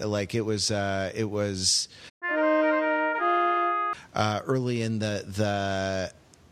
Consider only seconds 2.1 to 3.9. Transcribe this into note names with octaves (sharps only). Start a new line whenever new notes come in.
F4
D#4 A#4
C5
A#4
C5
A#4
A#4
F4 G#4